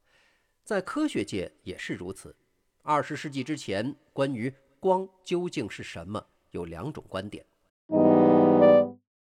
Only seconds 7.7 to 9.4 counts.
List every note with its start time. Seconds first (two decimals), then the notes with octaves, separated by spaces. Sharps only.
7.92 G#2 E3 G3 B3 D#4 D#5
8.60 D5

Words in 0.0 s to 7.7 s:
在科学界也是如此。二十世纪之前，关于光究竟是什么，有两种观点：